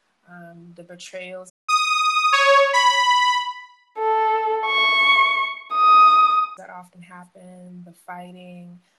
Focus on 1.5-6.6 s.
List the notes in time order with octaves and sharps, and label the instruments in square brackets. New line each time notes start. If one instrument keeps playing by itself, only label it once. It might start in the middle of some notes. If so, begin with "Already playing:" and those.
[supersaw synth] D#6
C#5
B5
[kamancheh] A4
C#6
D#6